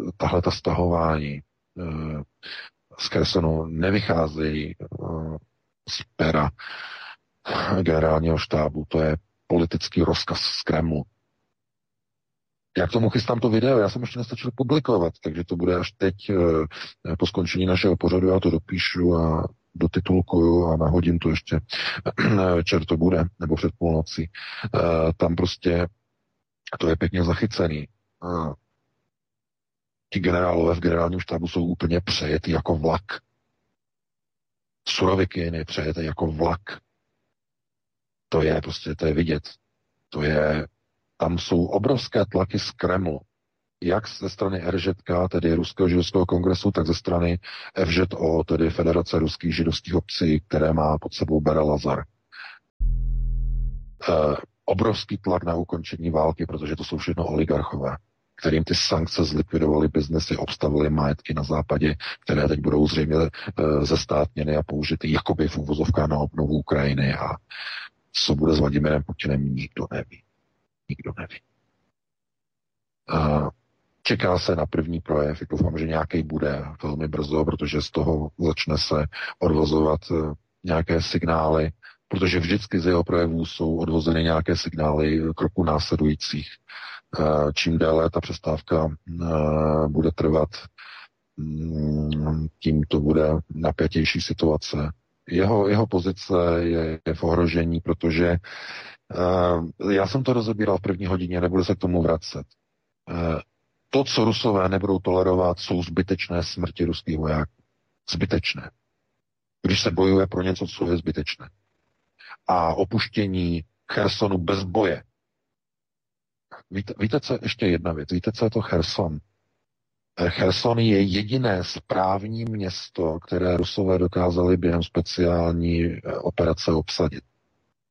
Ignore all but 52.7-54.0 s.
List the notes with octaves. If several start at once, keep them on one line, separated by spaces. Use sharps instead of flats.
E1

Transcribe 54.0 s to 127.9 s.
obrovský tlak na ukončení války, protože to jsou všechno oligarchové. kterým ty sankce zlikvidovaly biznesy, obstavily majetky na západě, které teď budou zřejmě e, zestátněny a použity jakoby v úvozovkách na obnovu Ukrajiny a co bude s Vladimirem Putinem, nikdo neví. Nikdo neví. Čeká se na první projev, doufám, že nějaký bude velmi brzo, protože z toho začne se odvozovat e, nějaké signály, protože vždycky z jeho projevů jsou odvozeny nějaké signály kroku následujících. E, čím déle ta přestávka e, bude trvat, mm, tím to bude napětější situace. Jeho, jeho pozice je, je v ohrožení, protože já jsem to rozebíral v první hodině, nebudu se k tomu vracet. Uh, to, co rusové nebudou tolerovat, jsou zbytečné smrti ruských vojáků. Zbytečné. Když se bojuje pro něco, co je zbytečné. A opuštění Chersonu bez boje. Víte, víte, co je ještě jedna věc? Víte, co je to Cherson? Cherson je jediné správní město, které Rusové dokázali během speciální eh, operace obsadit.